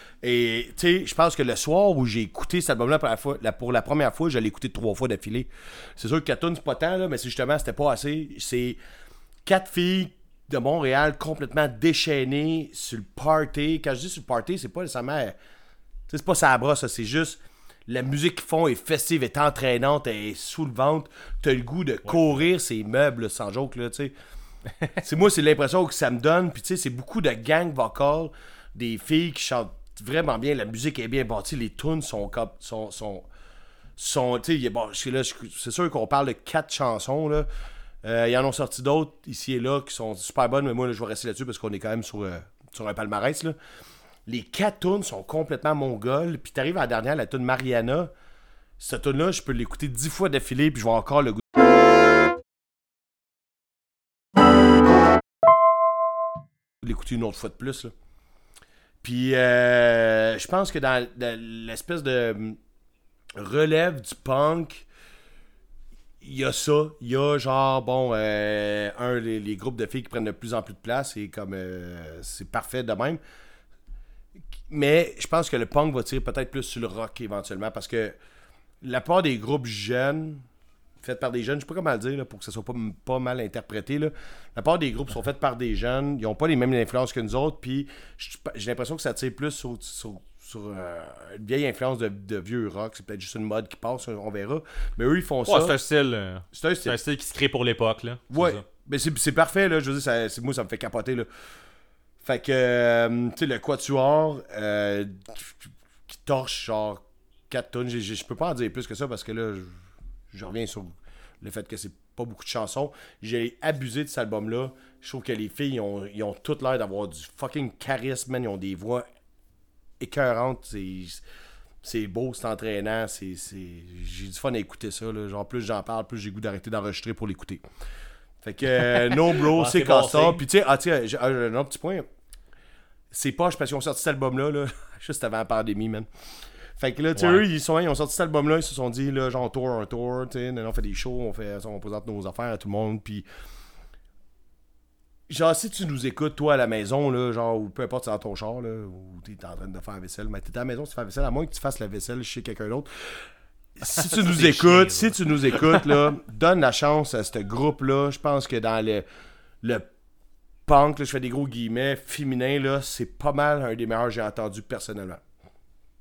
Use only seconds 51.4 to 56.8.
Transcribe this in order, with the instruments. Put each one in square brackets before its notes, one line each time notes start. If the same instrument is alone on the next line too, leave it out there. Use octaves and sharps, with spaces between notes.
[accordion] D#2 E4 F5 [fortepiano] B3 C4 [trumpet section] F4 [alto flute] A4
[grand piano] E2 E6 [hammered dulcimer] D3 B3 C4 [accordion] G3 B5
[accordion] E3 F3 F#4 [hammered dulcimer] B3 B4 C#6
[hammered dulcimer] A4 E5
[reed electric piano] E5 C6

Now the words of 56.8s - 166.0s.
de l'écouter une autre fois de plus. Puis euh, je pense que dans, l'espèce de hum, relève du punk, il y a ça. Il y a genre, bon, euh, un, les, les groupes de filles qui prennent de plus en plus de place et comme euh, c'est parfait de même. Mais je pense que le punk va tirer peut-être plus sur le rock éventuellement parce que la part des groupes jeunes, faits par des jeunes, je sais pas comment le dire là, pour que ça soit pas, pas mal interprété. Là. La part des groupes sont faits par des jeunes, ils ont pas les mêmes influences que nous autres, puis j'ai l'impression que ça tire plus sur, sur- sur euh, une vieille influence de, de vieux rock. C'est peut-être juste une mode qui passe, on verra. Mais eux, ils font Ouais, c'est ça. un style. euh, C'est un C'est style. un style qui se crée pour l'époque, là. C'est Ouais. ça. Mais c'est c'est parfait, là. Je veux dire, ça, c'est- moi, ça me fait capoter, là. Fait que, euh, tu sais, le quatuor euh, qui torche, genre, 4 tonnes. Je peux pas en dire plus que ça parce que là, je, je reviens sur le fait que c'est pas beaucoup de chansons. J'ai abusé de cet album-là. Je trouve que les filles, ils ont, ils ont toutes l'air d'avoir du fucking charisme, man. Ils ont des voix écœurantes. C'est. Beau, c'est entraînant, c'est, j'ai du fun à écouter ça. Là. Genre, plus j'en parle, plus j'ai goût d'arrêter d'enregistrer pour l'écouter. Fait que, euh, no bro, Ah, c'est comme ça. Puis, tu sais, ah, sais, j'ai un autre petit point. C'est poche parce qu'ils ont sorti cet album-là, là, juste avant la pandémie, man. Fait que là, tu sais, eux, ils, sont, ils ont sorti cet album-là, ils se sont dit, là, genre, tour, un tour, tu sais, on fait des shows, on, fait, on présente nos affaires à tout le monde, puis. Genre, si tu nous écoutes, toi, à la maison, là, genre, ou peu importe, c'est dans ton char, là, ou t'es en train de faire la vaisselle, mais t'es à la maison, tu fais la vaisselle, à moins que tu fasses la vaisselle chez quelqu'un d'autre. Si tu nous écoutes, si tu nous écoutes, là, donne la chance à ce groupe-là. Je pense que dans le, le punk, là, je fais des gros guillemets, féminin, là, c'est pas mal un des meilleurs que j'ai entendu personnellement.